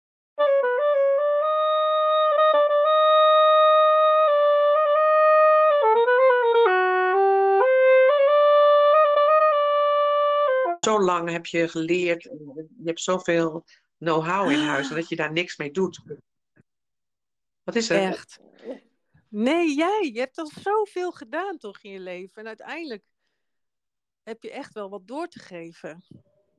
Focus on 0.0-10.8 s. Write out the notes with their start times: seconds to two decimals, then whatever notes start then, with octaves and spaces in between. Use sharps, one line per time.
0.39 D5
0.47 C#5
0.63 B4
0.78 D5
0.94 C#5
1.18 D5
1.42 D#5
2.32 D5
2.37 D#5
2.54 D5
2.69 D5
2.85 D#5
4.28 D5
4.76 D#5
4.86 D5
4.95 D#5
5.71 D5
5.83 A4
5.95 A#4
6.06 B4
6.18 C5
6.30 B4
6.43 A#4
6.54 A#4
6.66 F#4
7.14 G4
7.61 C5
8.09 D5
8.19 C#5
8.28 D5
8.94 D#5
9.04 D5
9.16 D5
9.28 D#5
9.40 D#5
9.52 D5
10.48 C5
10.66 F4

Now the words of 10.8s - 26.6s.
zo lang heb je geleerd. Je hebt zoveel know-how in huis. En dat je daar niks mee doet. Wat is er? Echt. Nee, jij. Je hebt al zoveel gedaan toch in je leven. En uiteindelijk heb je echt wel wat door te geven.